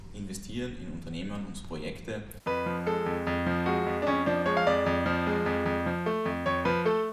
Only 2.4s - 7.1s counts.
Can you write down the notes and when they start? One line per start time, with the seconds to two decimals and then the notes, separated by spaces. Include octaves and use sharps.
2.46 F2 B4
2.66 F3
2.86 G#3 A4
3.06 F2
3.27 F2
3.46 F3
3.66 G#3 F#4
3.86 F2
4.02 D4
4.07 F2 C#4
4.26 F3 D4
4.46 G#3 C#5
4.57 F5
4.67 F2 D5
4.86 F2
5.06 F3
5.27 G#3
5.46 F2
5.66 F2
5.86 F3
6.06 A3
6.25 F2
6.46 F2 C#5
6.65 F3 B4
6.85 A3 A4